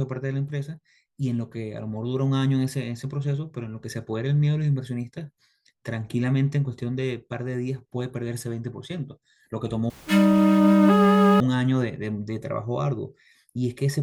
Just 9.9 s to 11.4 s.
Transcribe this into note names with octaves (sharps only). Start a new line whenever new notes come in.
G3 D#4
G#4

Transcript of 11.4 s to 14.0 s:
un año de trabajo arduo. Y es que ese